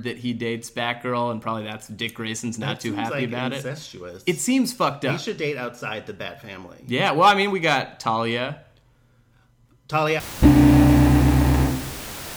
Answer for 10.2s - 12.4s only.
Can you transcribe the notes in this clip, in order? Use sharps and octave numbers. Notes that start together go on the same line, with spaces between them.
C#2 C3 D#3 D4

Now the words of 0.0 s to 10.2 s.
that he dates Batgirl, and probably that's Dick Grayson's not That too happy like, about it. incestuous. It seems fucked up. He should date outside the Bat family. Yeah, well, I mean, we got Talia. Talia